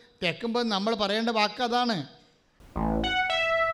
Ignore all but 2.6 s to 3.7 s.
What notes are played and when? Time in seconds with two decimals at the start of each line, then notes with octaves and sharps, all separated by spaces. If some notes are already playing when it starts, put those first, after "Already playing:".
2.76 A1
3.04 F#5
3.30 E5